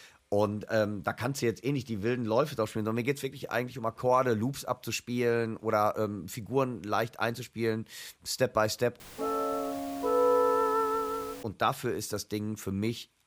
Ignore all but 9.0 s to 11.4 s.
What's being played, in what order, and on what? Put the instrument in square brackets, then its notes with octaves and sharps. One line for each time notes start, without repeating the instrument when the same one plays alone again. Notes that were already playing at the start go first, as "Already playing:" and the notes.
[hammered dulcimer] C#4 D#5 F5 [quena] A4
[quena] A4 [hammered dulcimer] B4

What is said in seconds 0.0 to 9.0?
Und ähm, da kannst du jetzt eh nicht die wilden Läufe drauf spielen, sondern mir geht's wirklich eigentlich um Akkorde, Loops abzuspielen oder ähm, Figuren leicht einzuspielen, Step by Step.